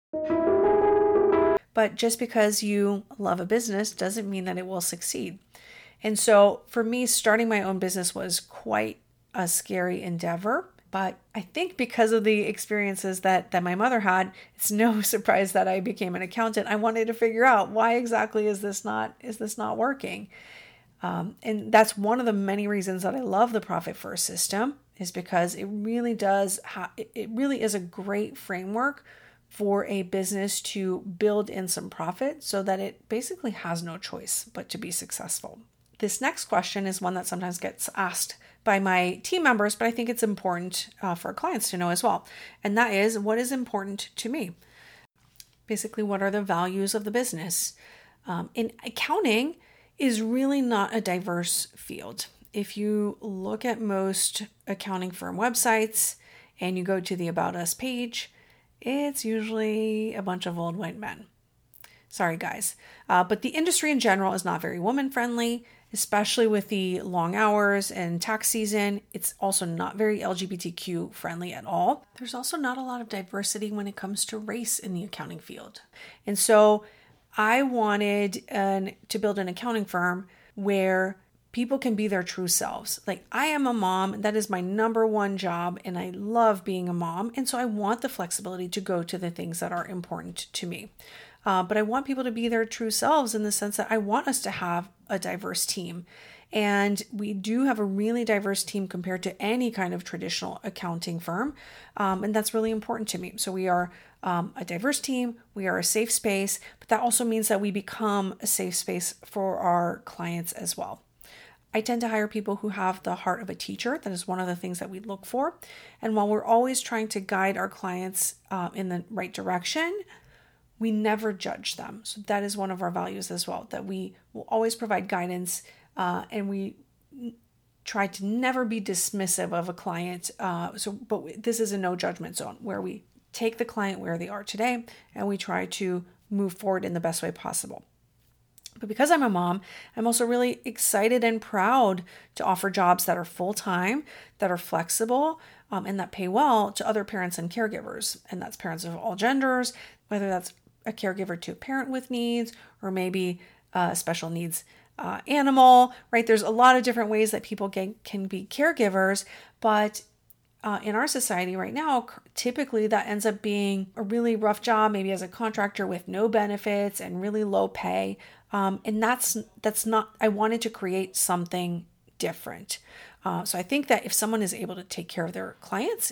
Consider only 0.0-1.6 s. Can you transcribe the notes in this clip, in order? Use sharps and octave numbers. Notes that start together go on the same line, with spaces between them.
D#4
E4
G4
G#4
G#4
G4
E4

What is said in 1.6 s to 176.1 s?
But just because you love a business doesn't mean that it will succeed. And so for me, starting my own business was quite a scary endeavor. But I think because of the experiences that, that my mother had, it's no surprise that I became an accountant. I wanted to figure out why exactly is this not is this not working? Um, and that's one of the many reasons that I love the profit first system is because it really does ha- it really is a great framework for a business to build in some profit so that it basically has no choice but to be successful. This next question is one that sometimes gets asked by my team members, but I think it's important uh, for clients to know as well. And that is what is important to me? Basically, what are the values of the business? Um, in accounting is really not a diverse field. If you look at most accounting firm websites and you go to the About Us page, it's usually a bunch of old white men. Sorry, guys. Uh, but the industry in general is not very woman friendly especially with the long hours and tax season. It's also not very LGBTQ friendly at all. There's also not a lot of diversity when it comes to race in the accounting field. And so I wanted an, to build an accounting firm where people can be their true selves. Like, I am a mom, that is my number one job, and I love being a mom. And so I want the flexibility to go to the things that are important to me. Uh, but I want people to be their true selves in the sense that I want us to have a diverse team. And we do have a really diverse team compared to any kind of traditional accounting firm. Um, and that's really important to me. So we are um, a diverse team, we are a safe space, but that also means that we become a safe space for our clients as well. I tend to hire people who have the heart of a teacher. That is one of the things that we look for. And while we're always trying to guide our clients uh, in the right direction, we never judge them. So that is one of our values as well, that we will always provide guidance uh, and we try to never be dismissive of a client. Uh, so, but this is a no judgment zone where we take the client where they are today and we try to move forward in the best way possible. But because I'm a mom, I'm also really excited and proud to offer jobs that are full time, that are flexible, um, and that pay well to other parents and caregivers. And that's parents of all genders, whether that's a caregiver to a parent with needs or maybe a special needs uh, animal, right? There's a lot of different ways that people can, can be caregivers, but uh, in our society right now, typically that ends up being a really rough job, maybe as a contractor with no benefits and really low pay. Um, and that's that's not. I wanted to create something different. Uh, so I think that if someone is able to take care of their clients